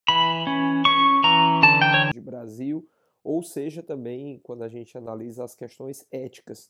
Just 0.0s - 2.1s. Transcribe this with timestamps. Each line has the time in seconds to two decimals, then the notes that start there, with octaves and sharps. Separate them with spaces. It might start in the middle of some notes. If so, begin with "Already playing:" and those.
0.08 E3 B5
0.47 C#4
0.85 C#4 C#6
1.24 E3 A#5
1.63 D3 A5
1.82 G5
1.94 C#5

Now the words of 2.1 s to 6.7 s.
de Brasil, ou seja também quando a gente analisa as questões éticas,